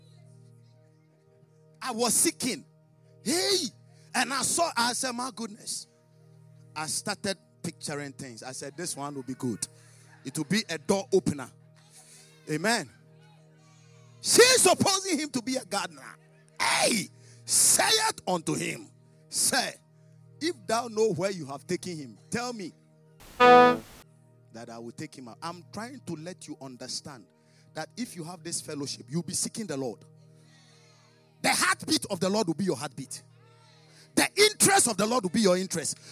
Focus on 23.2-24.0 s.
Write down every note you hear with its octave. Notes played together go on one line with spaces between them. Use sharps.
A2 E3 B3